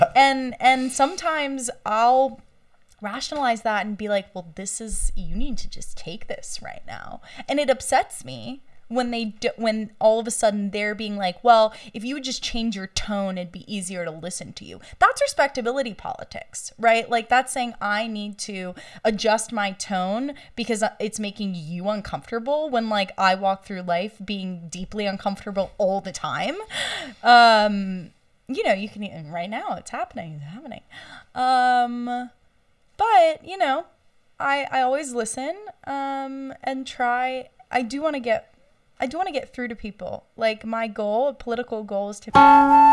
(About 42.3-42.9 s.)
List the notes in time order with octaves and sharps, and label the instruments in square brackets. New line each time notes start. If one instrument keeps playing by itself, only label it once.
[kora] C#4 [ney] A5
[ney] A5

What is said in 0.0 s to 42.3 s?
And and sometimes I'll rationalize that and be like, well, this is you need to just take this right now, and it upsets me when they do, when all of a sudden they're being like, well, if you would just change your tone, it'd be easier to listen to you. That's respectability politics, right? Like that's saying I need to adjust my tone because it's making you uncomfortable when like I walk through life being deeply uncomfortable all the time. Um, you know, you can even right now it's happening, it's happening. Um, but you know i i always listen um and try i do want to get i do want to get through to people like my goal political goal is to